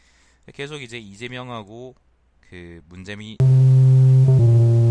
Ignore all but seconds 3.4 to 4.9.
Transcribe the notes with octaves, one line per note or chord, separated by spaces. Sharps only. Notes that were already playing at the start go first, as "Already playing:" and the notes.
Already playing: C3
C3
A#2